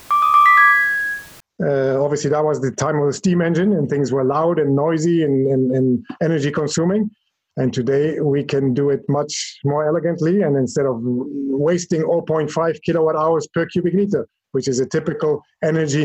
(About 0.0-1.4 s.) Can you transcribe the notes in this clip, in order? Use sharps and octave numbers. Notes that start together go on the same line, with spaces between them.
D6
D#6
D6
B6
G#6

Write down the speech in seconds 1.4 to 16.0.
Uh, obviously, that was the time of the steam engine, and things were loud and noisy and, and, and energy consuming. And today we can do it much more elegantly. And instead of wasting 0.5 kilowatt hours per cubic meter, which is a typical energy